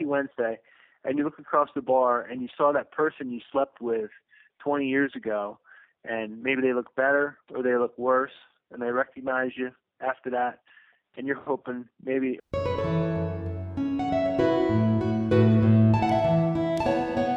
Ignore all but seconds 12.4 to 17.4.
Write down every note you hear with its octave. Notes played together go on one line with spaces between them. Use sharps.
F#2 C#5
B4
A4 C#5
E3
F#2
F#2
C#4
F#5
F#3 E5
C#5
E4 F#4 B4
A2
A2 F#4
A2 F#4 B4
A2
E4 A5
F#5
E5 A5
E3
E4
A5
B3 C#5 F#5
B3 C#5 F#5